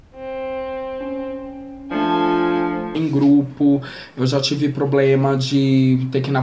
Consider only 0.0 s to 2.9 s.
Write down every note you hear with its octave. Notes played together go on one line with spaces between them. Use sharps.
C4
C#4
F3 A3 D4 A4 G#5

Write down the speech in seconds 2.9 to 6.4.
em grupo, eu já tive problema de ter que ir na